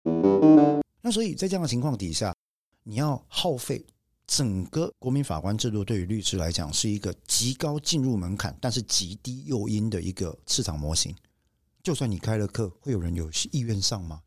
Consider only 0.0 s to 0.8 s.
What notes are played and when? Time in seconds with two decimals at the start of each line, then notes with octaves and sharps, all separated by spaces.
0.05 E2
0.22 G2
0.42 D#3
0.57 D3